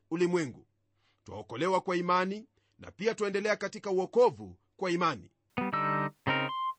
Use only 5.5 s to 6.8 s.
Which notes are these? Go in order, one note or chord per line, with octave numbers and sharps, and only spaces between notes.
G3 B3
D3 G3 D#4 E6
C#3 C4 D#4 A#4
C6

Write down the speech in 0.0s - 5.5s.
ulimwengu. Twaokolewa kwa imani na pia twaendelea katika uokovu kwa imani